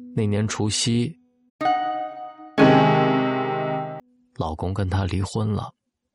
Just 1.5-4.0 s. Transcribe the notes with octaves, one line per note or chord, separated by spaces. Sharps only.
D#4 F#5
C3 D#3 G#3 C#4 G#5 A5